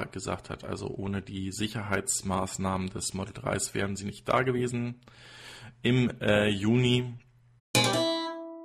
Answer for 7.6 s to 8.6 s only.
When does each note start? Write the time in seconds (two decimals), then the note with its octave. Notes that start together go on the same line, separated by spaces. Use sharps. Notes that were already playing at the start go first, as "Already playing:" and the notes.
7.75 G#3
7.84 G3
7.93 E4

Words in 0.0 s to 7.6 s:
gesagt hat, also ohne die Sicherheitsmaßnahmen des Model 3s wären sie nicht da gewesen. Im äh, Juni